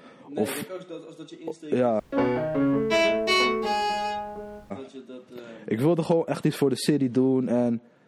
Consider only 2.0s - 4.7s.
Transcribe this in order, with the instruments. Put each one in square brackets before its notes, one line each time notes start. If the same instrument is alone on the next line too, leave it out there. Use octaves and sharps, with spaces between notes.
[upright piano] C#4
B2 B3
D#3 D#4
C#3 C#4
A3
[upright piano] G#3 [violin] E4
[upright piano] G#3
A3
[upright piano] G#3 [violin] F#4
[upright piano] B3
A3
[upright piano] G#3 [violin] G#4
[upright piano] G#3
G#3